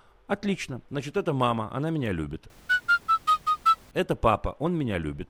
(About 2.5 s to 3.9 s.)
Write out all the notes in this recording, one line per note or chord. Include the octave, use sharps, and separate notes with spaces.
F#6
F6
E6
D#6
D#6
E6